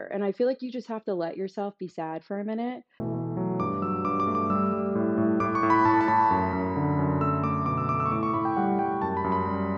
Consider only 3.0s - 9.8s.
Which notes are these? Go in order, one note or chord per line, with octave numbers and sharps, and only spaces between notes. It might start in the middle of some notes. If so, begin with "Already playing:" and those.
Already playing: B2 E3 A3
A3
F#3
G2 D6
F#3 E6
G2 D6
D6
A3
D6
G3 E6
G3
A2
A2
A2 D6
C#6
A2
B5
A2 A5
A5
A2 B5
F#2
F#2
D3
F#2
A3 E6
A3 D6
B2 D6
E6
A3 D6
E6
C#6
A2 D6
C#6
A2 B5
G5
G3 F#5
G3 G5
F#2 A5
B5
F#2
B5
G3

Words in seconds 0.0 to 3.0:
And I feel like you just have to let yourself be sad for a minute.